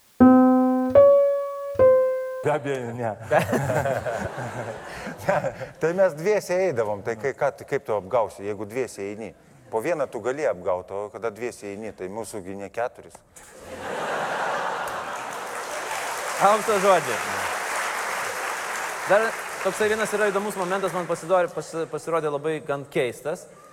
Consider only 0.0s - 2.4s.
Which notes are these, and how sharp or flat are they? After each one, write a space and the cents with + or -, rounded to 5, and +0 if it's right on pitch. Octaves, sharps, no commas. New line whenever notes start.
C4 -35
C#5 +25
C5 -20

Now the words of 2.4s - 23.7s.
Be abejo, ne. tai mes dviese eidavom, tai kai, ką, tai kaip tu apgausi, jeigu dviese eini. Po vieną tu gali apgauti, o kada dviese eini, tai mūsų gynė keturis. Aukso žodžiai. Dar toksai vienas yra įdomus momentas, man pasidarė, pasi, pasirodė labai gan keistas,